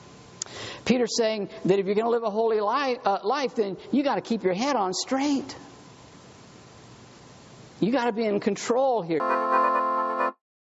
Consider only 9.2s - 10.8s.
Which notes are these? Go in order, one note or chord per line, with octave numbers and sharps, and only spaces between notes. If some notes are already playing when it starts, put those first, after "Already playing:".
Already playing: A3 C4 F4
G4 B4
A4
G4 B4
B4 D5
B4 D5
A4
A4
B4 D5